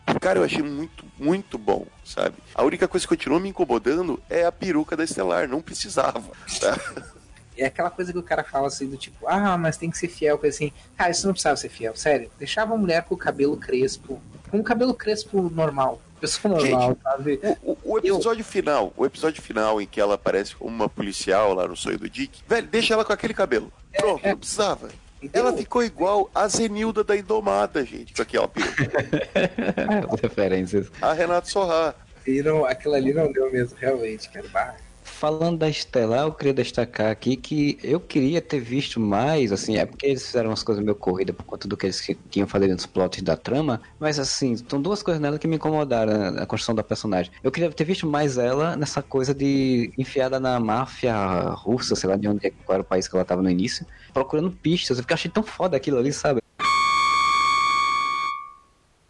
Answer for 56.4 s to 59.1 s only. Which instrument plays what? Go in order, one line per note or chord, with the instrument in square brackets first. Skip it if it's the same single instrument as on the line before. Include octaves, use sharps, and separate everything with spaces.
[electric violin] C#6 D6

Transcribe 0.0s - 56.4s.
cara, eu achei muito, muito bom, sabe? A única coisa que continua me incomodando é a peruca da Estelar, não precisava, tá? É aquela coisa que o cara fala assim, do tipo, ah, mas tem que ser fiel, coisa assim. Cara, isso não precisava ser fiel, sério. Deixava a mulher com o cabelo crespo, com o cabelo crespo normal. Pessoa normal, Gente, sabe? O, o episódio final, o episódio final em que ela aparece como uma policial lá no sonho do Dick, velho, deixa ela com aquele cabelo. Pronto, não precisava. Entendeu? Ela ficou igual a Zenilda da Indomada, gente, com aquela peruca. As referências. A Renato Sorrá. ali não, aquilo ali não deu mesmo, realmente, cara. Bah. Falando da Estelar, eu queria destacar aqui que eu queria ter visto mais, assim, é porque eles fizeram umas coisas meio corridas por conta do que eles tinham falado nos plots da trama, mas assim, são duas coisas nela que me incomodaram na construção da personagem. Eu queria ter visto mais ela nessa coisa de enfiada na máfia russa, sei lá de onde é, qual era o país que ela tava no início, procurando pistas, eu achei tão foda aquilo ali, sabe?